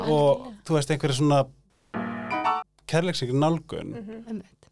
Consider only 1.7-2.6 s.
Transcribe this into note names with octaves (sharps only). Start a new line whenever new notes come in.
A#1 G2 A#2
D#4 F#5 B5 D7
F#5 A5 A#5 C#6 D6 E6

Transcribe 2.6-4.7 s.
kærleiksíkur nálgun. Einmitt.